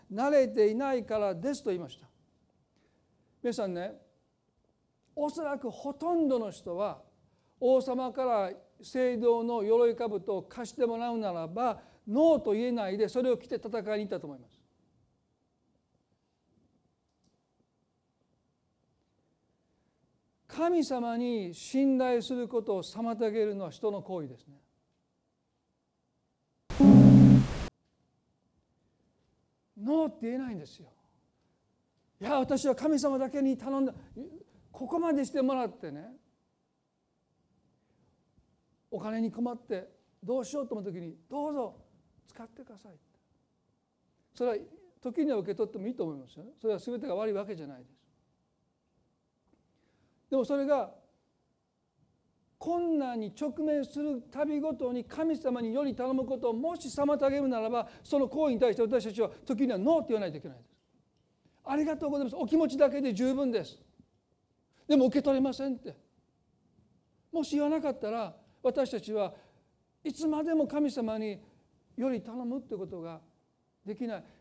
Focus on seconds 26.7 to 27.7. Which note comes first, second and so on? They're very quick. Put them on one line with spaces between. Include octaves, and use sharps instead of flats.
C#4 G3 G#3 B3 C3